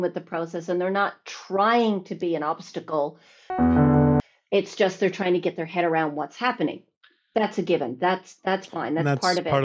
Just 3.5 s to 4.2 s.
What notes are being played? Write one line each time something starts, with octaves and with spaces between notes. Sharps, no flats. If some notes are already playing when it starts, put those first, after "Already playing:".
Already playing: F#4
E2
D3
D3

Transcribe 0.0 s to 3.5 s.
with the process and they're not trying to be an obstacle.